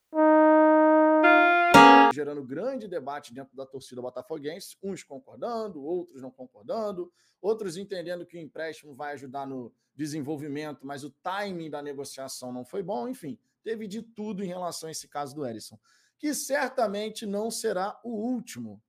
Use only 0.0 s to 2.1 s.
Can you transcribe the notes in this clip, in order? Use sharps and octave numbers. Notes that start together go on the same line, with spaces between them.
D#4
F4
A#3 B3 C#4 G#4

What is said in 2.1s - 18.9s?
gerando grande debate dentro da torcida botafoguense, uns concordando, outros não concordando, outros entendendo que o empréstimo vai ajudar no desenvolvimento, mas o timing da negociação não foi bom, enfim, teve de tudo em relação a esse caso do Erisson, que certamente não será o último.